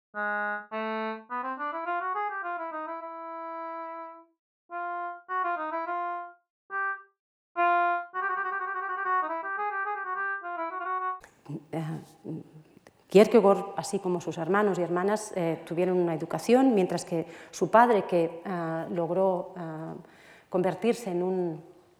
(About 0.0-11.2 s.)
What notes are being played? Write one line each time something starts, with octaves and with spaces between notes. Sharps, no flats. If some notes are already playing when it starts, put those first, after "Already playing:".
G#3
A3
B3
C4
D4
E4
F4
F#4
G#4
G4
F4
E4
D#4
E4
E4
F4
F#4
F4
D#4
E4
F4
G4
F4
F#4
G4
F#4
G4
F#4
G4
F#4
G4
F#4
G4
F#4
G4
F#4
D#4
E4
G4
G#4
G4
G#4
G4
F#4
G4
F4
E4
F#4
F4
F#4
F#4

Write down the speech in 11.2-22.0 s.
Kierkegaard, así como sus hermanos y hermanas, eh, tuvieron una educación, mientras que su padre, que eh, logró eh, convertirse en un